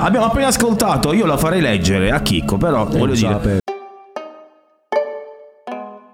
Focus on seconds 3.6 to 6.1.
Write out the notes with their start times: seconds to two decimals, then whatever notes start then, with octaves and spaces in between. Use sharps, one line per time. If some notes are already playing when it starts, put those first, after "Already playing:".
3.68 G4
4.16 D#4
4.92 A4 D5
5.67 G#3 B3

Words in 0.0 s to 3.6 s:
Abbiamo appena ascoltato, io la farei leggere a Chicco, però voglio dire,